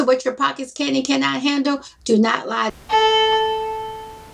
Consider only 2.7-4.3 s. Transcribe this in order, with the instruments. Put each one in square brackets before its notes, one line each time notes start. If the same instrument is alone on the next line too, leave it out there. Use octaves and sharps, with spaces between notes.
[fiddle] A4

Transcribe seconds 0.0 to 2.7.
what your pockets can and cannot handle, do not lie